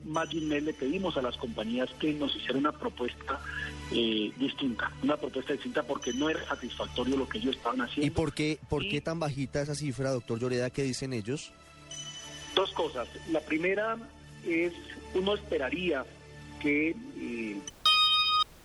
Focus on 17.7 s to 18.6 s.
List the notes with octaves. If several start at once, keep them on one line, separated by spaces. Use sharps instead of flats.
D#6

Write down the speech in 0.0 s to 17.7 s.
más de un mes le pedimos a las compañías que nos hicieran una propuesta eh, distinta, una propuesta distinta porque no era satisfactorio lo que ellos estaban haciendo. ¿Y por qué, por qué tan bajita esa cifra, doctor Lloreda? ¿Qué dicen ellos? Dos cosas. La primera es, uno esperaría que, eh,